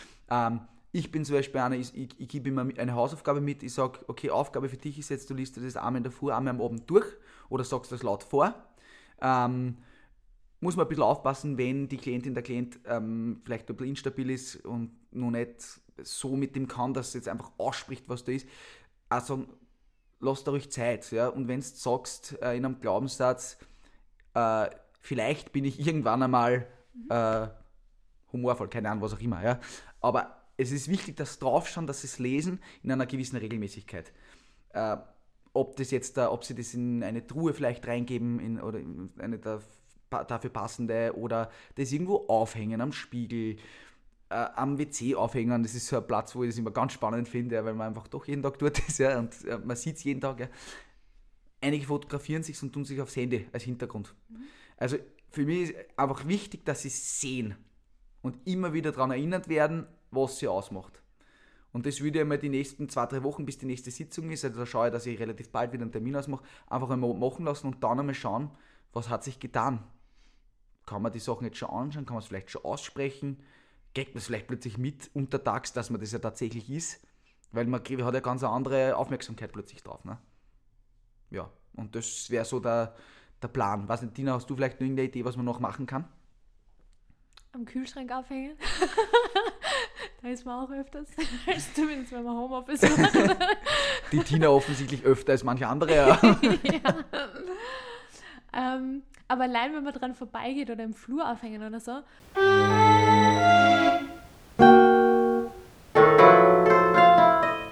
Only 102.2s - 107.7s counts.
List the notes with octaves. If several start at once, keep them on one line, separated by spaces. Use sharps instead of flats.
G#2 G4 B6
A4
C#4 E4 F5
A#3 F#4 G5
A2 D#3 A4
F3 F#3 E4 B4
A4 C5
F4 C5 F5
E4
D#5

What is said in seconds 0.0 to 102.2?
Ähm, ich bin zum Beispiel einer, ich, ich, ich gebe immer eine Hausaufgabe mit, ich sage, okay, Aufgabe für dich ist jetzt, du liest das einmal in der Früh, einmal am Abend durch oder sagst das laut vor. Ähm, muss man ein bisschen aufpassen, wenn die Klientin, der Klient ähm, vielleicht ein bisschen instabil ist und noch nicht so mit dem kann, dass er jetzt einfach ausspricht, was da ist. Also lass da ruhig Zeit. Ja? Und wenn du sagst äh, in einem Glaubenssatz, äh, vielleicht bin ich irgendwann einmal äh, humorvoll, keine Ahnung, was auch immer. Ja? Aber es ist wichtig, dass draufschauen, dass sie es lesen in einer gewissen Regelmäßigkeit. Äh, ob das jetzt da, ob sie das in eine Truhe vielleicht reingeben in, oder in eine da, dafür passende oder das irgendwo aufhängen am Spiegel, am WC aufhängen. Das ist so ein Platz, wo ich das immer ganz spannend finde, weil man einfach doch jeden Tag tut das, ja, und äh, man sieht es jeden Tag. Ja. Einige fotografieren sich und tun sich aufs Handy als Hintergrund. Mhm. Also für mich ist einfach wichtig, dass sie sehen und immer wieder daran erinnert werden, was sie ausmacht. Und das würde ich einmal die nächsten zwei, drei Wochen, bis die nächste Sitzung ist, also da schaue ich, dass ich relativ bald wieder einen Termin ausmache, einfach einmal machen lassen und dann einmal schauen, was hat sich getan. Kann man die Sachen jetzt schon anschauen, kann man es vielleicht schon aussprechen, kriegt man es vielleicht plötzlich mit untertags, dass man das ja tatsächlich ist, weil man hat ja ganz eine andere Aufmerksamkeit plötzlich drauf. Ne? Ja, und das wäre so der, der Plan. Was nicht, Tina, hast du vielleicht noch irgendeine Idee, was man noch machen kann? Am Kühlschrank aufhängen. da ist man auch öfters. Zumindest wenn man Homeoffice macht. Die Tina offensichtlich öfter als manche andere. Ja. Ähm, aber allein, wenn man dran vorbeigeht oder im Flur aufhängen oder so